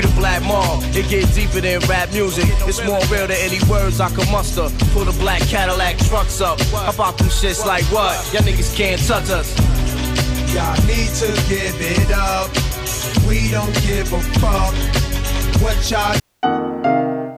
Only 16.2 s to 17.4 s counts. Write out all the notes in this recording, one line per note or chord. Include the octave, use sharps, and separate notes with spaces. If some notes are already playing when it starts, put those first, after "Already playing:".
F2 D#3 A#3 F#5
C3 D#3 F5